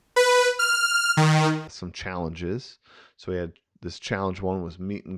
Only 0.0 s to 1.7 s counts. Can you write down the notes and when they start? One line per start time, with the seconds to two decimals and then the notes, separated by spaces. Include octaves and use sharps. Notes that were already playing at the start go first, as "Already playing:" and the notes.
0.16 B4
0.59 F6
1.17 D#3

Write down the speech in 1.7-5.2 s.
some challenges. So we had this challenge one was meet and